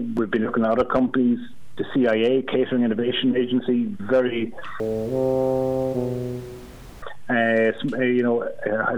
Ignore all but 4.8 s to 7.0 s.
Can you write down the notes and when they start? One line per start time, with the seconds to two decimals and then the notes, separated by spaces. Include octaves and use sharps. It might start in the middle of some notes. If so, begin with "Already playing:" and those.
Already playing: A2
5.10 C3
5.94 B2